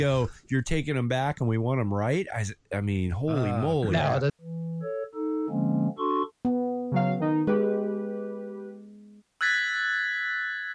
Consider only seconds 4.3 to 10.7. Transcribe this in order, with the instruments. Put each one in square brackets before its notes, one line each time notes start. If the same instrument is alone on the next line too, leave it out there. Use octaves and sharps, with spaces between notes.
[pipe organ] E3
A4 C#5
D#4 A4
D3 F3 G#3 A#3 C4 C#4
D4 F#4 A4 C6 C#6
[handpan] B3
[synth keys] C#3 F#3 F5
D#3 D#4
[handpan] G#3 [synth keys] G4 B4
[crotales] E6 F#6 G#6 A6 B6